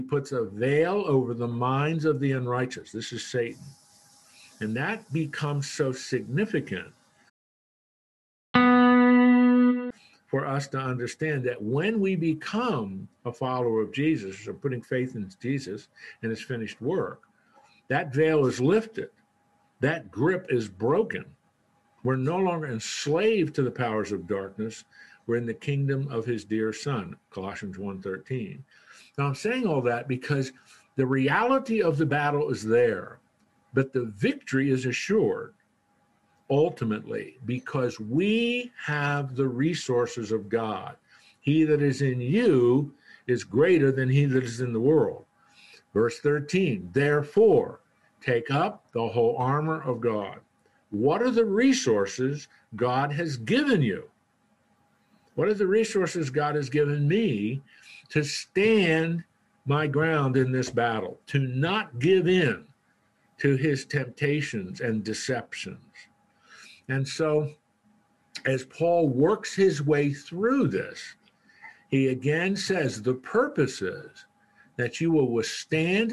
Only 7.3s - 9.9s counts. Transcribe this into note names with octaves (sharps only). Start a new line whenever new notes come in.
B3